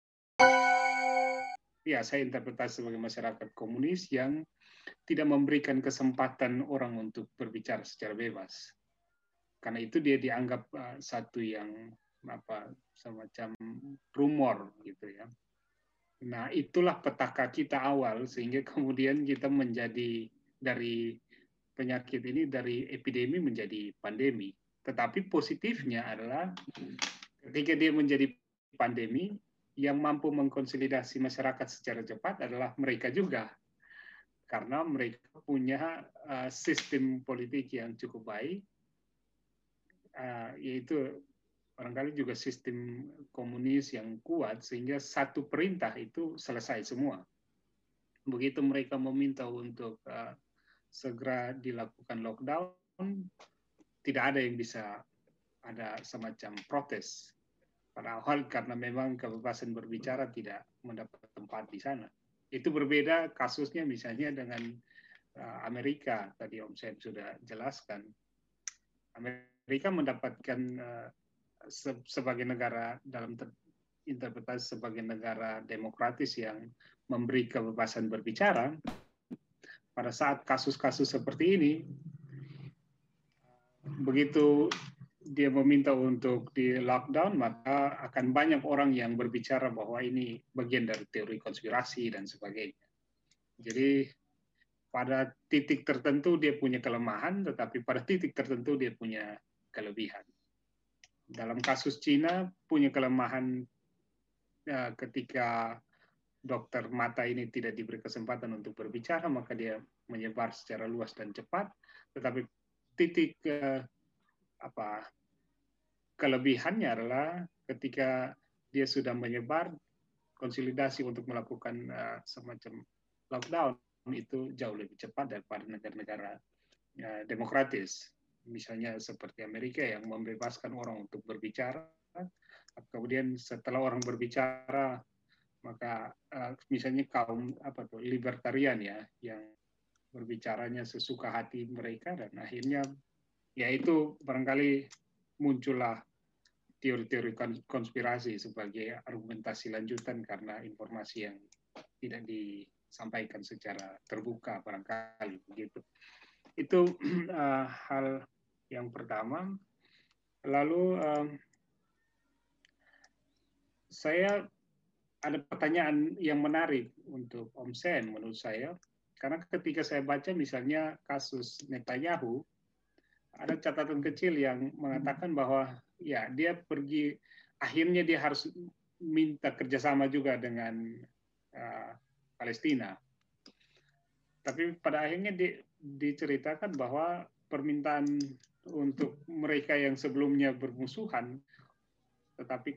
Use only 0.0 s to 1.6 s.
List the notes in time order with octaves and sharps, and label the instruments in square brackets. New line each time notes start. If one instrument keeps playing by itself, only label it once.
[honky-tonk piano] C4 B5 F#6 [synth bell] F#5 G5 C#7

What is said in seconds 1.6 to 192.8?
ya saya interpretasi sebagai masyarakat komunis yang tidak memberikan kesempatan orang untuk berbicara secara bebas. Karena itu dia dianggap uh, satu yang apa semacam rumor gitu ya. Nah, itulah petaka kita awal sehingga kemudian kita menjadi dari penyakit ini dari epidemi menjadi pandemi. Tetapi positifnya adalah ketika dia menjadi pandemi, yang mampu mengkonsolidasi masyarakat secara cepat adalah mereka juga. Karena mereka punya uh, sistem politik yang cukup baik uh, yaitu barangkali juga sistem komunis yang kuat sehingga satu perintah itu selesai semua. Begitu mereka meminta untuk uh, segera dilakukan lockdown tidak ada yang bisa ada semacam protes Padahal karena memang kebebasan berbicara tidak mendapat tempat di sana. Itu berbeda kasusnya misalnya dengan uh, Amerika, tadi Om Sen sudah jelaskan. Amerika mendapatkan se sebagai negara dalam interpretasi sebagai negara demokratis yang memberi kebebasan berbicara, pada saat kasus-kasus seperti ini, begitu dia meminta untuk di lockdown, maka akan banyak orang yang berbicara bahwa ini bagian dari teori konspirasi dan sebagainya. Jadi pada titik tertentu dia punya kelemahan, tetapi pada titik tertentu dia punya kelebihan. Dalam kasus Cina punya kelemahan ya, ketika dokter mata ini tidak diberi kesempatan untuk berbicara, maka dia menyebar secara luas dan cepat. Tetapi titik uh, apa kelebihannya adalah ketika dia sudah menyebar konsolidasi untuk melakukan uh, semacam lockdown itu jauh lebih cepat daripada negara-negara ya, demokratis. Misalnya seperti Amerika yang membebaskan orang untuk berbicara, kemudian setelah orang berbicara maka uh, misalnya kaum apa tuh libertarian ya yang berbicaranya sesuka hati mereka dan akhirnya ya itu barangkali muncullah teori-teori konspirasi sebagai argumentasi lanjutan karena informasi yang tidak disampaikan secara terbuka barangkali begitu. Itu uh, hal yang pertama. Lalu um, saya ada pertanyaan yang menarik untuk Om Sen menurut saya. Karena ketika saya baca misalnya kasus Netanyahu, ada catatan kecil yang mengatakan bahwa ya dia pergi akhirnya dia harus minta kerjasama juga dengan uh, Palestina. Tapi pada akhirnya di, diceritakan bahwa permintaan untuk mereka yang sebelumnya bermusuhan, tetapi